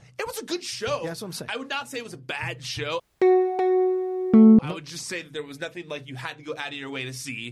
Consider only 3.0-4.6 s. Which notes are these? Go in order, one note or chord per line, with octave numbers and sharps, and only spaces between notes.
F#4
F#4
A3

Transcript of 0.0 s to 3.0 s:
It was a good show. Yeah, that's what I'm saying. I would not say it was a bad show.